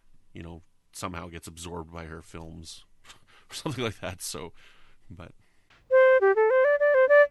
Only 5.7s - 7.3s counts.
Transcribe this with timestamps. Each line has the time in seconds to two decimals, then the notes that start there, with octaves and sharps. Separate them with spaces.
5.91 C5
6.21 G4
6.36 A4
6.50 C5
6.65 D5
6.80 D5
6.94 C5
7.09 D5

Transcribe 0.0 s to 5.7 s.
you know, somehow gets absorbed by her films or something like that. So, but